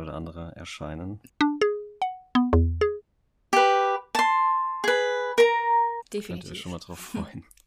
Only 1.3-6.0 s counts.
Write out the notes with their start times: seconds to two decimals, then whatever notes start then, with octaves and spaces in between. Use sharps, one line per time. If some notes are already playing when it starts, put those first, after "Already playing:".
1.41 D4
1.61 G#4
2.02 F#5
2.35 B3
2.53 E2
2.81 G#4
3.53 G4 B4
4.15 A5 C6
4.84 G#4 B4
5.38 A#4 A#5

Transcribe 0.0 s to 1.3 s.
oder andere erscheinen.